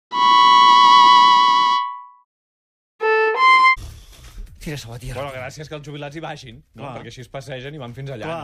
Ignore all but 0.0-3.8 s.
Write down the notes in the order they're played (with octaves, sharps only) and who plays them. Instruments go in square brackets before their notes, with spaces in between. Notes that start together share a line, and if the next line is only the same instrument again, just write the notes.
[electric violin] B5 C#6
[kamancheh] A4
C6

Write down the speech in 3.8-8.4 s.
La tierra. Bueno, gràcies que els jubilats hi vagin, no? Clar. perquè així es passegen i van fins allà, Clar.